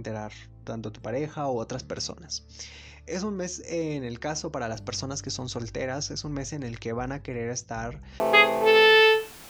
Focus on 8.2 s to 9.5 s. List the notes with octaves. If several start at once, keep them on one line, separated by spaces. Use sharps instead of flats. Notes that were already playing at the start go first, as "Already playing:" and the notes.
Already playing: C3 E3 A3
G#4
A4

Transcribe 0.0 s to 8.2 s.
enterar tanto tu pareja o otras personas. Es un mes en el caso para las personas que son solteras, es un mes en el que van a querer estar